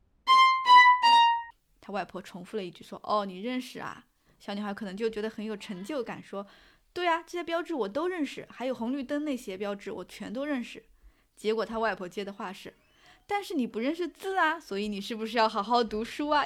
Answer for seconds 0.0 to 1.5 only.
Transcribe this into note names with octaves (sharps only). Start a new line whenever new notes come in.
C6
B5
A#5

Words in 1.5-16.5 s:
她外婆重复了一句说：“哦，你认识啊？”小女孩可能就觉得很有成就感，说：“对啊，这些标志我都认识，还有红绿灯那些标志我全都认识。”结果他外婆接的话是：“但是你不认识字啊，所以你是不是要好好读书啊？